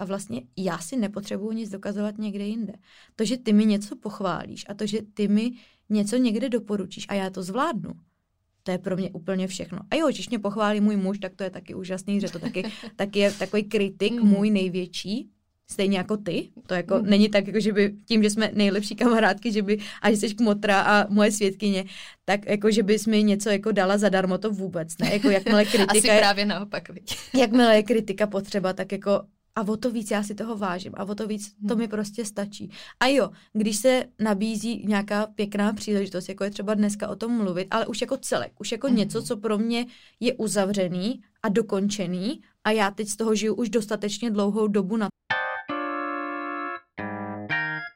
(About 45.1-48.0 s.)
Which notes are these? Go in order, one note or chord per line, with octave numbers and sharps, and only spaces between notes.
C5 D5 D#5 F#5 G5 A5
D4 F4 C#5 E6
G#2 G3
D#3 F5 G5 A#5 G#6